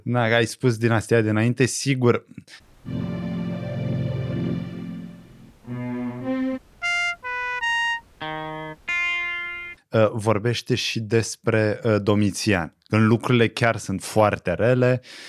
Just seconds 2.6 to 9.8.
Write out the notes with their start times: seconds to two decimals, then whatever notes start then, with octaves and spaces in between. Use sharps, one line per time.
2.83 D#2 A2 C3 F3 D5
5.69 B2
6.25 C4
6.83 F5
7.24 B4
7.61 A#5
8.22 D#3
8.89 F4